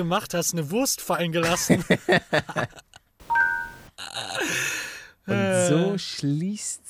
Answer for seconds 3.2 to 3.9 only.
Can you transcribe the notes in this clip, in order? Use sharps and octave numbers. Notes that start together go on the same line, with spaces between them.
A#5
G6
F#6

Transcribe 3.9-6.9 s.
Und so schließt